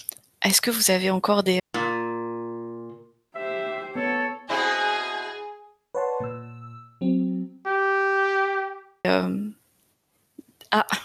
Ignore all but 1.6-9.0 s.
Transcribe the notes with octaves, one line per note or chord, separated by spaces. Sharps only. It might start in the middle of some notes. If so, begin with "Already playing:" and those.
A#2
G4 C5 E5
B3 A4 C#5
B2 C4 E4 G#4
B4 C#5 D5 F#5 A5 C6
A#2 E6
F#3 C4
G4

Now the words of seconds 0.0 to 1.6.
Est-ce que vous avez encore des...